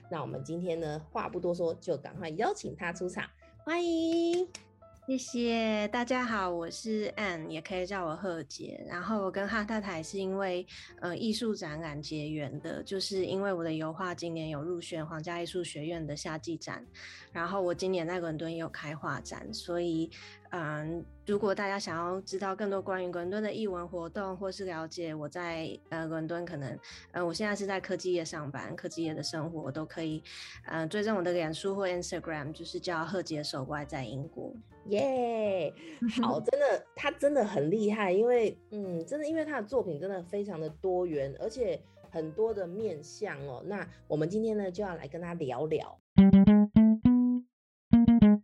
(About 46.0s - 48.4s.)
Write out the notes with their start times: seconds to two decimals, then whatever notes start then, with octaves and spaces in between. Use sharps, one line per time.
46.18 G3
46.33 G3
46.47 G#3
46.76 A3
47.05 B3
47.93 A#3
48.08 A#3
48.22 G#3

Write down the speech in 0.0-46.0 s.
那我们今天呢，话不多说，就赶快邀请他出场，欢迎。谢谢大家好，我是 Ann，也可以叫我贺姐。然后我跟哈太太是因为呃艺术展览结缘的，就是因为我的油画今年有入选皇家艺术学院的夏季展，然后我今年在伦敦也有开画展，所以。嗯，如果大家想要知道更多关于伦敦的译文活动，或是了解我在呃伦敦可能，呃我现在是在科技业上班，科技业的生活我都可以，嗯追踪我的脸书或 Instagram，就是叫贺杰手怪在英国，耶，好，真的他真的很厉害，因为嗯真的因为他的作品真的非常的多元，而且。很多的面相哦，那我们今天呢就要来跟他聊聊。